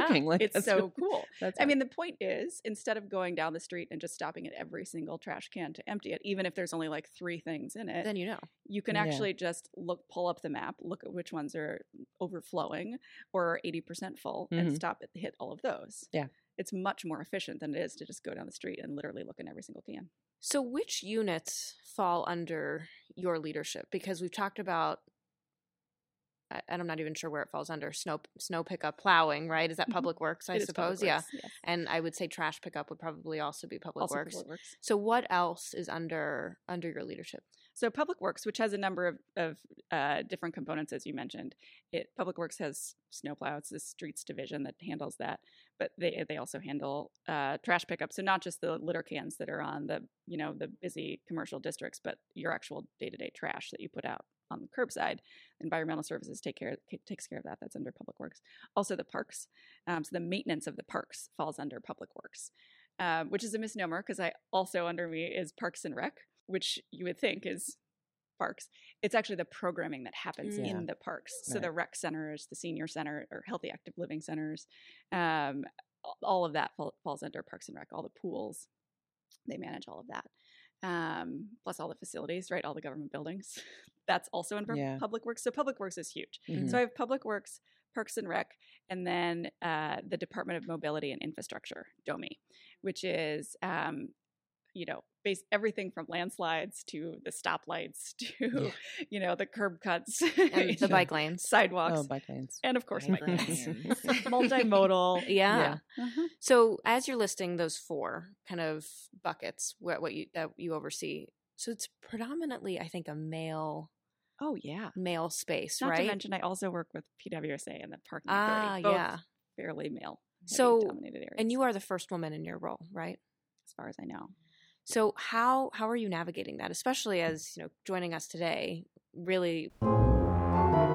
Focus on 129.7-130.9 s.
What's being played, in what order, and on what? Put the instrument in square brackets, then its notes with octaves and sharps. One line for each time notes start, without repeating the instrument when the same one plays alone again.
[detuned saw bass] A2 [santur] C4 G#4
[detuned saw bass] B1
F2
[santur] F#4 F5 A5
[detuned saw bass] D#3 [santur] E4 B5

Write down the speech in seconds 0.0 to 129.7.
joking. Like it's so really- cool. That's I mean, the point is, instead of going down the street and just stopping at every single trash can to empty it, even if there's only like three things in it, then you know. you can Yeah. actually just look, pull up the map, look at which ones are overflowing or 80% full, and Mhm. stop at hit all of those. Yeah. It's much more efficient than it is to just go down the street and literally look in every single can. So, which units fall under your leadership? Because we've talked about, I- and I'm not even sure where it falls under snow snow pickup, plowing. Right? Is that Mhm. public works? I suppose. Yeah. Works, yes. And I would say trash pickup would probably also be public Also works. Public Works. So, what else is under under your leadership? So Public Works, which has a number of, of uh, different components, as you mentioned, it Public Works has snowplow. It's the streets division that handles that, but they they also handle uh, trash pickup. So not just the litter cans that are on the you know the busy commercial districts, but your actual day to day trash that you put out on the curbside. Environmental Services take care takes care of that. That's under Public Works. Also the parks. Um, so the maintenance of the parks falls under Public Works, um, which is a misnomer because I also under me is Parks and Rec, which you would think is parks. It's actually the programming that happens Mm. in the parks. So Right. the rec centers, the senior center, or healthy active living centers, um, all of that fall, falls under Parks and Rec. All the pools, they manage all of that. Um, plus all the facilities, right? All the government buildings. That's also in Yeah. public works. So public works is huge. Mhm. So I have Public Works, Parks and Rec, and then uh, the Department of Mobility and Infrastructure, DOMI, which is, um, you know, base everything from landslides to the stoplights to, you know, the curb cuts, And the bike lanes. sidewalks, oh, bike lanes. and of course, Bike bike lanes. lanes. multimodal. Yeah. Uh-huh. So, as you're listing those four kind of buckets, what, what you that you oversee, so it's predominantly, I think, a male Oh yeah. male space, Not right? to mention, I also work with PWSA and the parking ah, authority. Both yeah. fairly male. So- dominated areas, And you are the first woman in your role, right? as far as I know. So how how are you navigating that, especially as you know joining us today, really